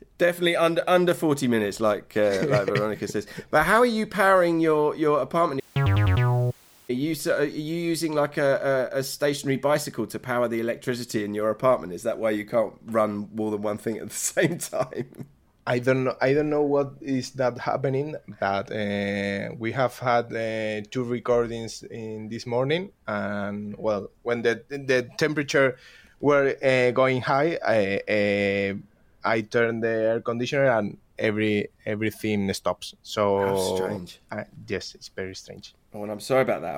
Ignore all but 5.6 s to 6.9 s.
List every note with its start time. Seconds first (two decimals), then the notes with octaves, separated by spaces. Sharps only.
5.76 C#3
5.86 G2
5.96 G#2
6.07 F#2
6.17 B2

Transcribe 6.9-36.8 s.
Are you are you using like a, a, a stationary bicycle to power the electricity in your apartment? Is that why you can't run more than one thing at the same time? I don't know. I don't know what is that happening, but uh, we have had uh, two recordings in this morning, and well, when the the temperature were uh, going high, I uh, I turned the air conditioner and every everything stops. So How strange. I- yes, it's very strange. Oh, and I'm sorry about that.